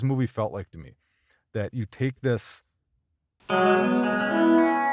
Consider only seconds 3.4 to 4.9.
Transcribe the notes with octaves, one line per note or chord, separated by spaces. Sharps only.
F#3 G#3
G#3
B3
G#3
C#4
B3 E4
C#4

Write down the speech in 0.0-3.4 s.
movie felt like to me that you take this